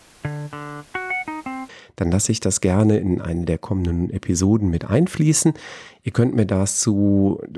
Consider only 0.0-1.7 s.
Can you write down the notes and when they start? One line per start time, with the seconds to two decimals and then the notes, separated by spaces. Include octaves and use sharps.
0.25 D3
0.53 D3
0.95 F#4
1.10 F#5
1.28 D#4
1.46 C4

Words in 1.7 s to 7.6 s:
dann lasse ich das gerne in eine der kommenden Episoden mit einfließen. Ihr könnt mir dazu